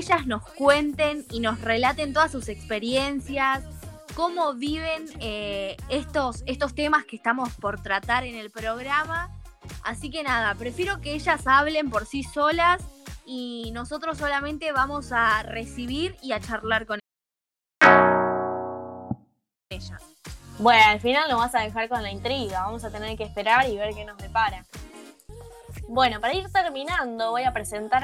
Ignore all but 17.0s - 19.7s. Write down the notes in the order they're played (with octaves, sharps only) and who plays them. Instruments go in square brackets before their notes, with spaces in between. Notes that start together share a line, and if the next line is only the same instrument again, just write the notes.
[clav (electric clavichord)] F#2 B2 F#3 C#4 D#4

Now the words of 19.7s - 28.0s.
ellas. Bueno, al final nos vas a dejar con la intriga, vamos a tener que esperar y ver qué nos depara. Bueno, para ir terminando voy a presentar